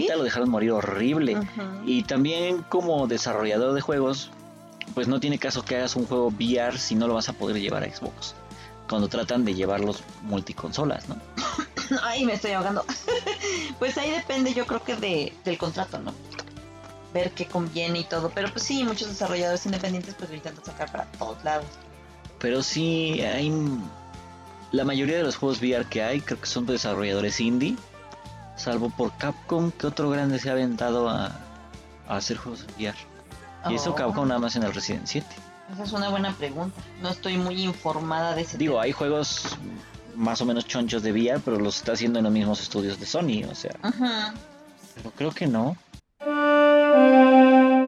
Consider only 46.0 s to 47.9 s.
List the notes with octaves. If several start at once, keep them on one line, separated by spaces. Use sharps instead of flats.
D4
C4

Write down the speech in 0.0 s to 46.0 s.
Ahorita lo dejaron morir horrible. Y también como desarrollador de juegos, pues no tiene caso que hagas un juego VR si no lo vas a poder llevar a Xbox. Cuando tratan de llevarlos multiconsolas, ¿no? Ay, me estoy ahogando. pues ahí depende, yo creo que de, del contrato, ¿no? Ver qué conviene y todo. Pero pues sí, muchos desarrolladores independientes pues lo intentan sacar para todos lados. Pero sí hay... La mayoría de los juegos VR que hay creo que son de desarrolladores indie. salvo por Capcom, ¿qué otro grande se ha aventado a, a hacer juegos VR? Y eso Oh. Capcom nada más en el Resident 7. Esa es una buena pregunta. No estoy muy informada de ese Digo, tema. hay juegos más o menos chonchos de VR, pero los está haciendo en los mismos estudios de Sony, o sea, Ajá, pero creo que no.